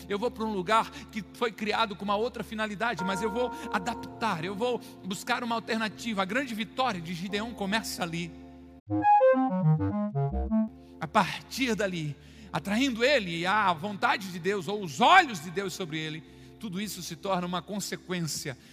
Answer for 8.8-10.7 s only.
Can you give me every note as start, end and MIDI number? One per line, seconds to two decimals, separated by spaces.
8.89 9.02 44
9.02 9.16 80
9.20 9.34 72
9.34 9.45 60
9.49 9.59 54
9.62 9.73 51
9.79 9.89 43
9.90 10.05 56
10.13 10.27 49
10.32 10.43 36
10.49 10.61 57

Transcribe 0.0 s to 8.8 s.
eu vou para um lugar que foi criado com uma outra finalidade, mas eu vou adaptar, eu vou buscar uma alternativa. A grande vitória de Gideão começa ali